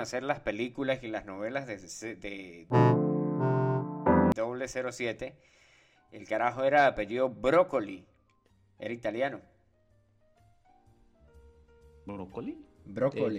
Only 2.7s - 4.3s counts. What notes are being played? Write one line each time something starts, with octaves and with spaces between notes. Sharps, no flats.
B2 D3 F3 A3 C4
C3
F2 E3 G3 B3 D4